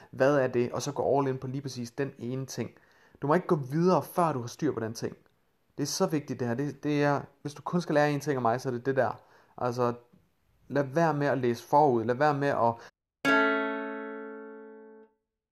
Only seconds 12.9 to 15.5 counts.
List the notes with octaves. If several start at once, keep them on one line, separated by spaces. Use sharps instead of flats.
A3 C#4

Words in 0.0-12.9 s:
Hvad er det? Og så gå all in på lige præcis den ene ting. Du må ikke gå videre før du har styr på den ting. Det er så vigtigt det her. Det, det er, hvis du kun skal lære en ting af mig, så er det det der. Altså, lad være med at læse forud, lad være med at